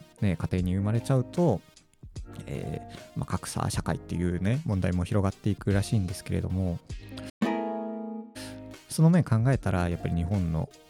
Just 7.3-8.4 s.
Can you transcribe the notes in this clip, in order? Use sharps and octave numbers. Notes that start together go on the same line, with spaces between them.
A3 B3 E4 G#4 A#4